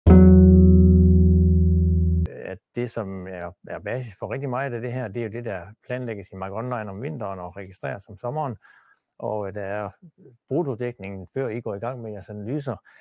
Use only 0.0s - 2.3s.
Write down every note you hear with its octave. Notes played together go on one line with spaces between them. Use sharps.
E2 F#3